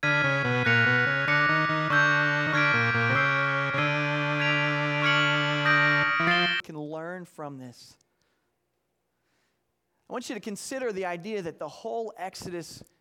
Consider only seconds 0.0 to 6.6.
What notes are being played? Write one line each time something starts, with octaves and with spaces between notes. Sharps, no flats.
D3 F6 G#6 B6 D#7
C#3
B2
A#2 F#6 A#6 C#7 F7
B2
C#3
D3 D6 F#6 A#6 C#7
D#3
D#3
D3 C#6 E6 G6
D#3
D3 C#6 F6 G#6 B6 D7
A#2
A#2
C3
C#3 E6 G6 C7
C#3
D3 E6 G#6 C7 D#7
G#6 B6 D7 F7
C#6 F6 G#6 C#7 F#7
D#6 G6 A#6 D7
E3
F3 A6 C7 E7 G7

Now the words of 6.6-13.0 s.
can learn from this. I want you to consider the idea that the whole Exodus